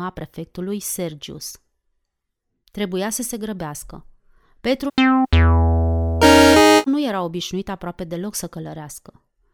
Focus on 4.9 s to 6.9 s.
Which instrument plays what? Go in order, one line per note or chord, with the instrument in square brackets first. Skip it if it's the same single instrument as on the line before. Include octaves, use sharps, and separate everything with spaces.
[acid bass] C4
E2
[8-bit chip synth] C#4 D#4 A#4
D#4 G#4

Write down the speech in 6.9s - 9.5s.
nu era obișnuit aproape deloc să călărească.